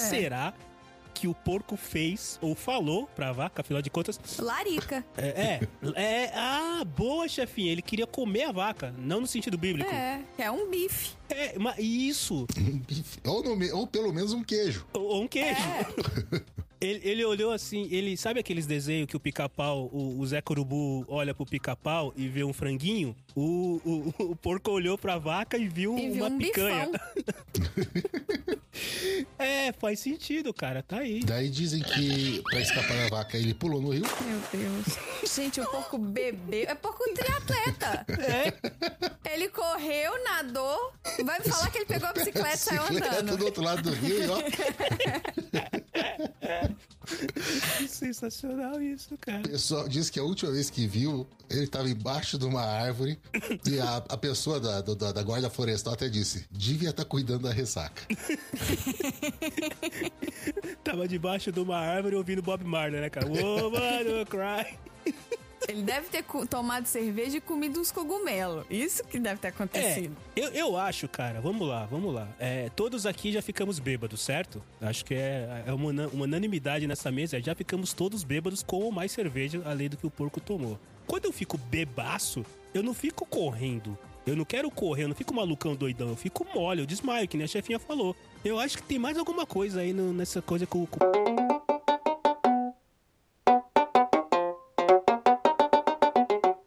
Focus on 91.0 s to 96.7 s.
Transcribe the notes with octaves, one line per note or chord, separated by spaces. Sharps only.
F#3
G#3
A#3
B3
D4
D4
D4
D#4
D4
B3
B3
D4
B3
D#3
F3
F3
F#3
A#3
B3
D#4
D4
D4
D#4
D4
B3
G#3
F#3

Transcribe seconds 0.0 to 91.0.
será que o porco fez ou falou pra vaca, afinal de contas. Larica. É, é, é- Ah, boa, chefinha. Ele queria comer a vaca, não no sentido bíblico. É, é um bife. É, mas isso. Um bife. Ou, no ou pelo menos um queijo. Ou ou um queijo. É. Ele, ele olhou assim, ele sabe aqueles desenhos que o pica-pau, o, o Zé Corubu olha pro pica-pau e vê um franguinho? O, o, o porco olhou pra vaca e viu E viu uma um picanha. É, faz sentido, cara, tá aí. Daí dizem que pra escapar da vaca ele pulou no rio. Meu Deus. Gente, o porco bebeu. É porco triatleta. É, Ele correu, nadou. Vai me falar que ele pegou a bicicleta e saiu Bicicleta do andando. outro lado do rio e ó. que sensacional isso, cara. O pessoal diz que a última vez que viu, ele estava embaixo de uma árvore e a, a pessoa da, da, da guarda florestal até disse: devia estar cuidando da ressaca. Tava debaixo de uma árvore ouvindo Bob Marley, né, cara? Woman don't cry. Ele deve ter tomado cerveja e comido uns cogumelos. Isso que deve ter É, acontecido. eu, eu acho, cara, vamos lá, vamos lá. É, todos aqui já ficamos bêbados, certo? Acho que é, é uma, uma unanimidade nessa mesa. Já ficamos todos bêbados com mais cerveja, além do que o porco tomou. Quando eu fico bebaço, eu não fico correndo. Eu não quero correr, eu não fico malucão doidão. Eu fico mole, eu desmaio, que nem a chefinha falou. Eu acho que tem mais alguma coisa aí no- nessa coisa que o, que o